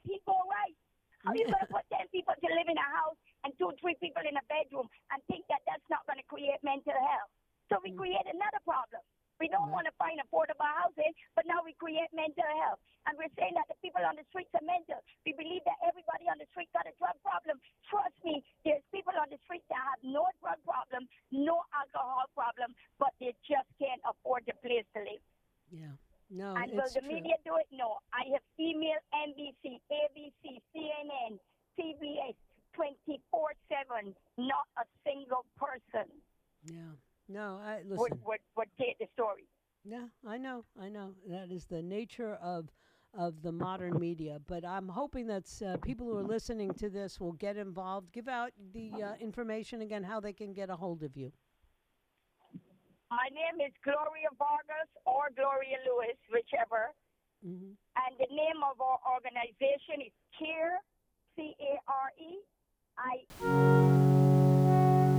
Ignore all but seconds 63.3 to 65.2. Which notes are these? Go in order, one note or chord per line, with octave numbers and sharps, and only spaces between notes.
C#3 F#3 A#4
F#4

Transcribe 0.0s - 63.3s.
he go right. How are you gonna put ten people to live in a house and two, three people in a bedroom and think that that's not gonna create mental health? So we mm. create another problem. We don't want to find affordable housing, but now we create mental health. And we're saying that the people on the streets are mental. We believe that everybody on the street got a drug problem. Trust me, there's people on the street that have no drug problem, no alcohol problem, but they just can't afford the place to live. Yeah. No, And will the true. media do it? No. I have emailed NBC, ABC, CNN, CBS 24 7. Not a single person Yeah. No, I would, listen. would, would take the story. Yeah, I know, I know. That is the nature of of the modern media. But I'm hoping that uh, people who are listening to this will get involved. Give out the uh, information again, how they can get a hold of you. My name is Gloria Vargas or Gloria Lewis, whichever. hmm And the name of our organization is CARE, C A R E I